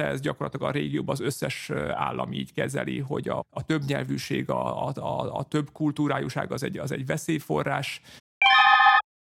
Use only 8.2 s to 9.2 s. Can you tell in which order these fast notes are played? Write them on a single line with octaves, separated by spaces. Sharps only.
G5 C6 A6 D#6 G#5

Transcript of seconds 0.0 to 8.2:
Ez gyakorlatilag a régióban az összes állam így kezeli, hogy a, a több nyelvűség, a, a, a, a több kultúrájúság az egy, az egy veszélyforrás.